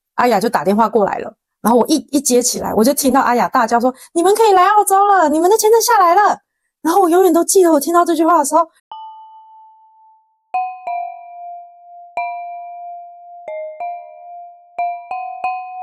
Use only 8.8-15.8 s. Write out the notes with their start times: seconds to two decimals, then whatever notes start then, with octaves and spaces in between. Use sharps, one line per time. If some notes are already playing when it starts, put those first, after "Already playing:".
8.91 A5
10.54 F#5
10.87 F5
12.17 F5
13.48 D#5
13.80 F5
14.79 F5
15.11 F#5
15.44 F#5